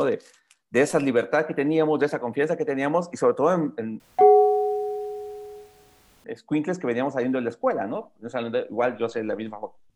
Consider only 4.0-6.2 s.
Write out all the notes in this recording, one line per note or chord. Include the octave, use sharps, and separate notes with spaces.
G#4 F#5